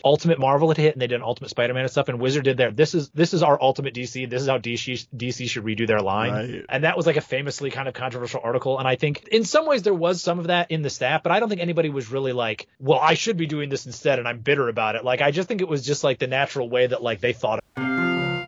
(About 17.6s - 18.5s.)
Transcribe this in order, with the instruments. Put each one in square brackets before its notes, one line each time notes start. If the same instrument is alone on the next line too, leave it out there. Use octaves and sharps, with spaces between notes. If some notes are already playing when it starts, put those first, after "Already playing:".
[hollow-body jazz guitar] C3 [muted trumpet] F5
[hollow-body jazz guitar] F3
C#2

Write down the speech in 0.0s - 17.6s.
Ultimate Marvel had hit, and they did an Ultimate Spider-Man and stuff, and Wizard did their this is this is our Ultimate DC. This is how DC DC should redo their line, Right. and that was like a famously kind of controversial article. And I think in some ways there was some of that in the staff, but I don't think anybody was really like, well, I should be doing doing this instead and I'm bitter about it. Like I just think it was just like the natural way that like they thought